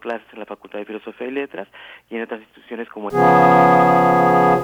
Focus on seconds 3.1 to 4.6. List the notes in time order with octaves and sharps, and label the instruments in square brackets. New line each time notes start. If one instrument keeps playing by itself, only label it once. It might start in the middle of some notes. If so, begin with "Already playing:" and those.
[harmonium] C#3 F3 B3 G#4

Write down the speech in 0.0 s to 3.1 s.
clases en la Facultad de Filosofía y Letras y en otras instituciones como